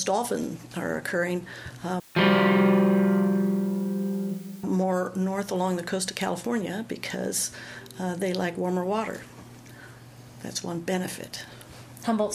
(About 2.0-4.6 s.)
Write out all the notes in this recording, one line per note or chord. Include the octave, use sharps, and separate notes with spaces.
F3 G3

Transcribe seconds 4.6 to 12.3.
more north along the coast of California because uh, they like warmer water. That's one benefit. Humboldt